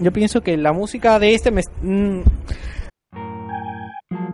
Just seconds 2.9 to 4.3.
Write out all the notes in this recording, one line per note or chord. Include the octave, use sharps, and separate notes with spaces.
F#2 A2 A#4
G5 G#5
F3 F#3 G#3 A#3 A5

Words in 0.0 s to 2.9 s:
Yo pienso que la música de este me... mm,